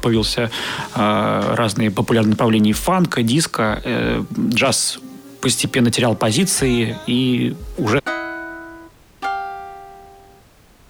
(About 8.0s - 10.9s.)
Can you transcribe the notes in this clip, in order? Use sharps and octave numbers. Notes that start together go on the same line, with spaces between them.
E4 D#5 F#5
G4 F5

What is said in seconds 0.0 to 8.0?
появился э, разные популярные направления фанка, диска, э, джаз постепенно терял позиции и уже